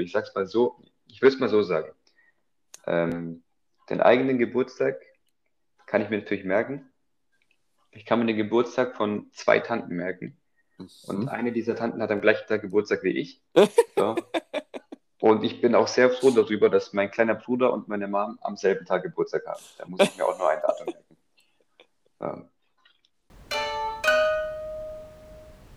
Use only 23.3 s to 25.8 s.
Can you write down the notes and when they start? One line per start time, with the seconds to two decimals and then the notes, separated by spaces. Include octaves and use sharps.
23.51 A4 D5
24.04 D#5 F#6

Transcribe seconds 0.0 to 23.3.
Ich sag's mal so, ich würde es mal so sagen. Ähm, den eigenen Geburtstag kann ich mir natürlich merken. Ich kann mir den Geburtstag von zwei Tanten merken. Und Mhm. eine dieser Tanten hat am gleichen Tag Geburtstag wie ich. So. Und ich bin auch sehr froh darüber, dass mein kleiner Bruder und meine Mom am selben Tag Geburtstag haben. Da muss ich mir auch nur ein Datum merken. Ja.